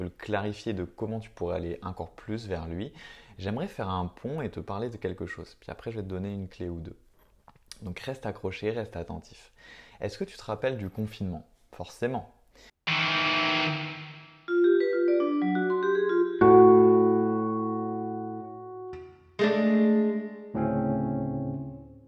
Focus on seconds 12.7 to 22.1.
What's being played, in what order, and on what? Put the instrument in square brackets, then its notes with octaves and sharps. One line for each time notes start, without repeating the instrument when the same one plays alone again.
[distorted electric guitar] D#3 E3
[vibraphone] F4
G4
B4
F4
D5
D4
F#3
F#4
C6
G4
G#4
F4
[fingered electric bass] A2 [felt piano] F#4
[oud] G#3 A3 D4
[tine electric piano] D2 A2 C#3 C4 C#4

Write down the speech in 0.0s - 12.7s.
le clarifier, de comment tu pourrais aller encore plus vers lui, j'aimerais faire un pont et te parler de quelque chose. Puis après, je vais te donner une clé ou deux. Donc reste accroché, reste attentif. Est-ce que tu te rappelles du confinement? Forcément.